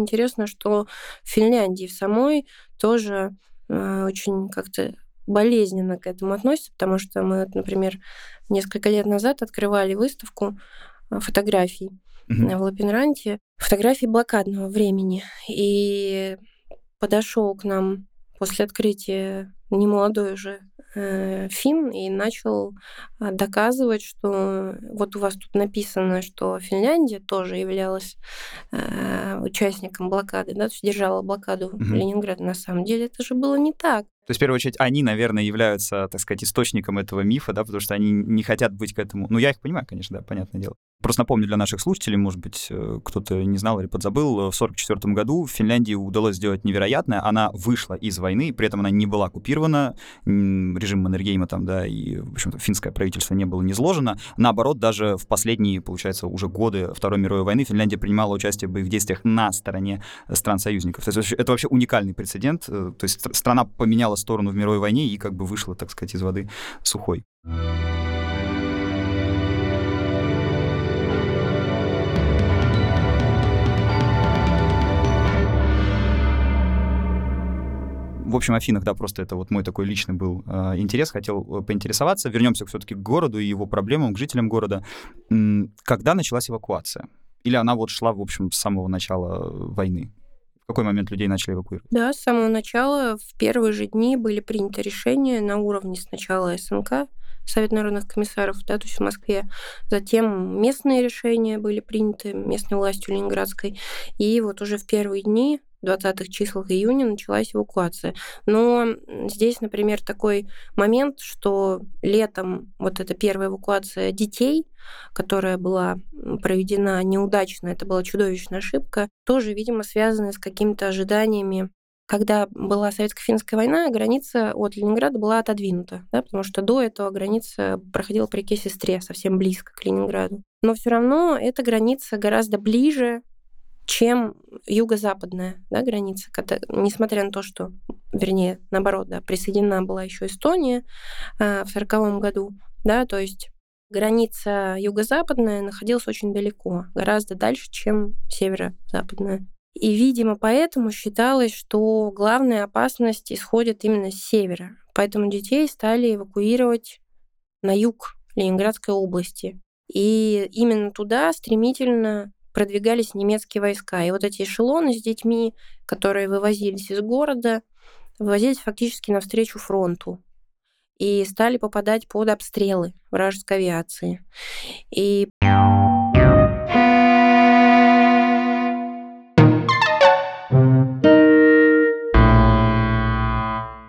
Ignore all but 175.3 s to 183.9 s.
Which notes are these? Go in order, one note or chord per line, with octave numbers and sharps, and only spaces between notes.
G2 A#3 G5
G#1 C#2 F#2 C3 D4 F#4 D#5
B3 F4
A#2 D#3
C6 A6 C7
D#5 A5
C#5 F#5 A5
C3
D#4 A#4
A#1 A2